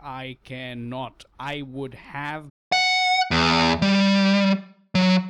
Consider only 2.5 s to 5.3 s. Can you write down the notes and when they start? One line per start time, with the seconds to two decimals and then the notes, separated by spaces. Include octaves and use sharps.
2.72 F#5
3.31 E2
3.82 G3
4.95 F#3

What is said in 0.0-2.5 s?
I care not. I would have